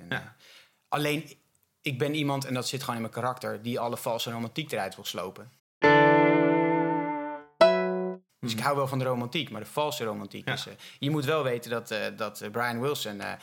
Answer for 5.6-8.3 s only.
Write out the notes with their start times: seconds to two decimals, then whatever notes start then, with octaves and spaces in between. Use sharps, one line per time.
5.84 D3 E3 D4
7.61 F#3 B4 E5 G#5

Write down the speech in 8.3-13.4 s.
Dus ik hou wel van de romantiek, maar de valse romantiek Ja. is... eh, je moet wel weten dat, dat Brian Wilson